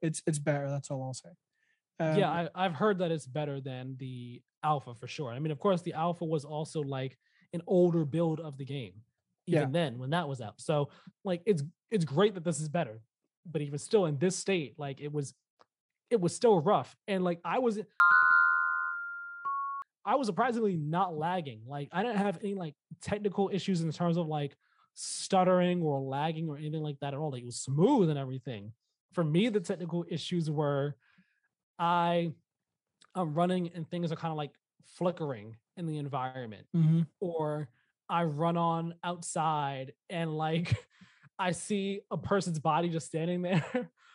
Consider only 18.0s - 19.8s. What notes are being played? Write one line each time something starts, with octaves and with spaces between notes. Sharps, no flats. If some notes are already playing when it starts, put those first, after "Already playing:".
Already playing: C6 D#6 F6
F#6
F#6
F6
C#6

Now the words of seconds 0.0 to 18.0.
It's it's better. That's all I'll say. Um, yeah, I, I've heard that it's better than the alpha for sure. I mean, of course, the alpha was also like an older build of the game, even Yeah. then when that was out. So, like, it's it's great that this is better, but even still in this state, like it was, it was still rough. And like I was,